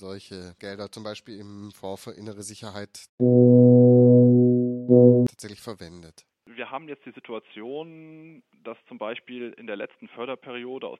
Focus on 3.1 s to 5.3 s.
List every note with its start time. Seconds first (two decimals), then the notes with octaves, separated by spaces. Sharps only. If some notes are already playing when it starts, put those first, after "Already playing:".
3.21 B2
4.89 B2